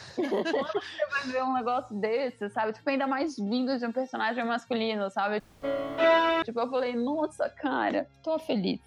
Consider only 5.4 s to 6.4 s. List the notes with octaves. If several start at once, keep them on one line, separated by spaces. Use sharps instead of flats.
A2 D3 C#4
E4 B4 E5